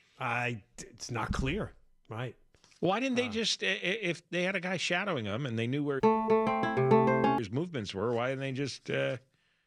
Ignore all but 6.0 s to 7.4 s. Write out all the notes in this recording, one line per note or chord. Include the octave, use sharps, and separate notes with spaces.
A3
A3
C4
E4
C3
A3
C5
C#4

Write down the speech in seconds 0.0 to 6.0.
I it's not clear, right? Why didn't they just if they had a guy shadowing him and they knew where